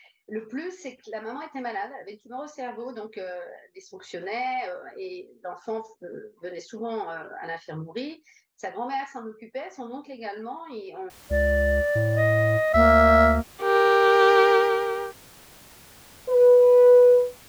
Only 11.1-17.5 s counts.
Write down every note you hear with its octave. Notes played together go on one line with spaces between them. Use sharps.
C#2 D5
A2
D#5
D2 A#3 E5
G4 A#4
B4